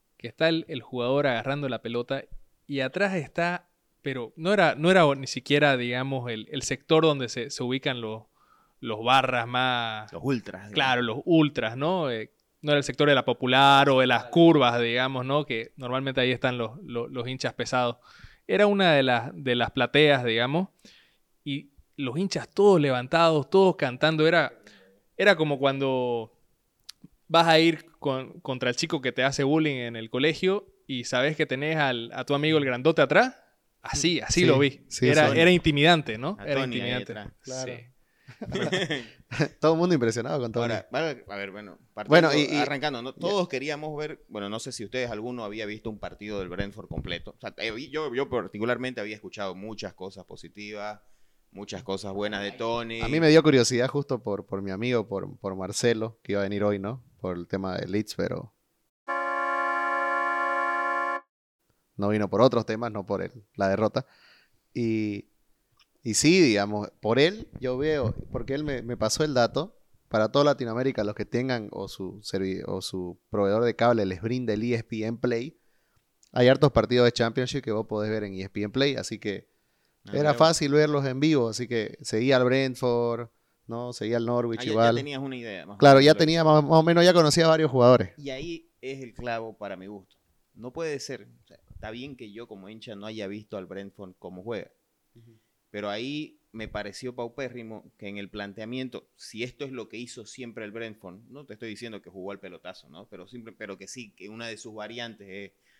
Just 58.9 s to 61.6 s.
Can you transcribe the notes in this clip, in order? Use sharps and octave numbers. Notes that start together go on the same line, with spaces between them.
C#4 F4 C#5 D5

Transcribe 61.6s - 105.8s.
no vino por otros temas, no por el- la derrota. Y, y sí, digamos, por él yo veo, porque él me, me pasó el dato, para toda Latinoamérica, los que tengan o su, servi- o su proveedor de cable les brinda el ESPN Play, hay hartos partidos de Championship que vos podés ver en ESPN Play, así que Ah, era fácil verlos en vivo, así que seguía al Brentford, ¿no? Seguía al Norwich ah, ya- ya, tenías una idea. más o Claro, ya tenía más, más o menos, ya conocía a varios jugadores. Y ahí es el clavo para mi gusto. No puede ser. o sea, está bien que yo como hincha no haya visto al Brentford cómo juega. Pero ahí me pareció paupérrimo que en el planteamiento, si esto es lo que hizo siempre el Brentford, no te estoy diciendo que jugó al pelotazo, ¿no? Pero, simple, pero que sí, que una de sus variantes es